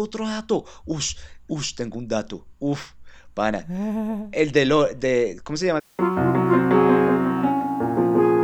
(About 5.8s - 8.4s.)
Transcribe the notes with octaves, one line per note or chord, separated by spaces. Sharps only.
F#3 F4
C2
F4
F#3
F4
C4
F#3 G#4
C4
C4
C4
C#4
C#4
A#2
F3
F3 G#4